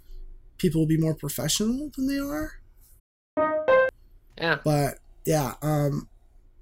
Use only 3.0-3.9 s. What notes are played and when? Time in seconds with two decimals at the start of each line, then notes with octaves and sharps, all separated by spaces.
3.37 D#4
3.68 C5